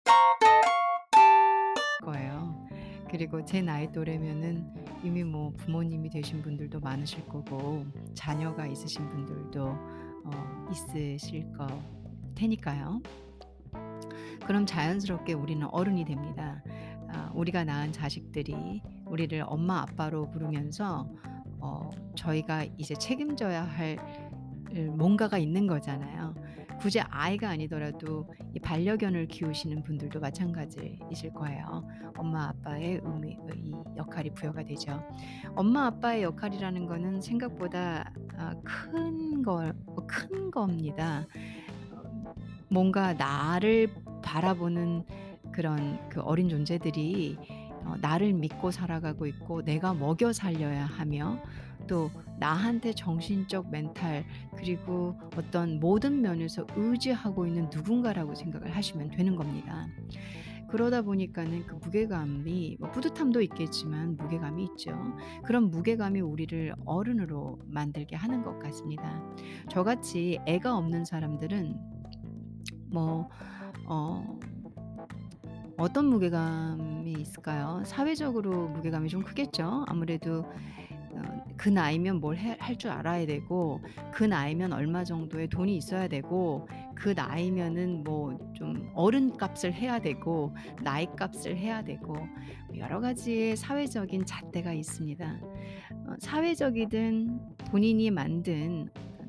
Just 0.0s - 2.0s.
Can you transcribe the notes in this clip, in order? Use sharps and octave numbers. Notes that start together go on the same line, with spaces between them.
C5 F5 A#5 C#6
A4 D#5
F5 C#6
G4 A5
D5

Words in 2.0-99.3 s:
거예요. 그리고 제 나이 또래면은 이미 뭐 부모님이 되신 분들도 많으실 거고 자녀가 있으신 분들도 어, 있으실 거 테니까요. 그럼 자연스럽게 우리는 어른이 됩니다. 아, 우리가 낳은 자식들이 우리를 엄마 아빠로 부르면서 어, 저희가 이제 책임져야 할 뭔가가 있는 거잖아요. 굳이 아이가 아니더라도 이 반려견을 키우시는 분들도 마찬가지이실 거예요. 엄마 아빠의 의미, 이 역할이 부여가 되죠. 엄마 아빠의 역할이라는 거는 생각보다 아, 큰 걸, 큰 겁니다. 뭔가 나를 바라보는 그런 그 어린 존재들이 어, 나를 믿고 살아가고 있고 내가 먹여 살려야 하며 또 나한테 정신적 멘탈 그리고 어떤 모든 면에서 의지하고 있는 누군가라고 생각을 하시면 되는 겁니다. 그러다 보니까는 그 무게감이 뭐 뿌듯함도 있겠지만 무게감이 있죠. 그런 무게감이 우리를 어른으로 만들게 하는 것 같습니다. 저같이 애가 없는 사람들은 뭐 어, 어떤 무게감이 있을까요? 사회적으로 무게감이 좀 크겠죠. 아무래도 어, 그 나이면 뭘할줄 알아야 되고 그 나이면 얼마 정도의 돈이 있어야 되고 그 나이면은 뭐좀 어른 값을 해야 되고 나이 값을 해야 되고 여러 가지의 사회적인 잣대가 있습니다. 어, 사회적이든 본인이 만든